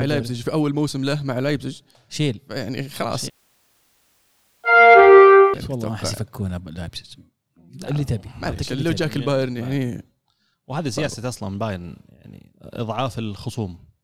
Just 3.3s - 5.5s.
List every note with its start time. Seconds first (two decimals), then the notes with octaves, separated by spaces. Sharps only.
4.66 A#4 F5
4.95 G4